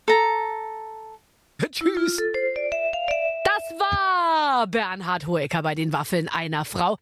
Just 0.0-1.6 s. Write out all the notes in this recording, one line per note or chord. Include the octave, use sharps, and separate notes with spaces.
A4 A#5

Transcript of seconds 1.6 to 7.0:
Tschüss. Bernhard Hoeker bei den Waffeln einer Frau.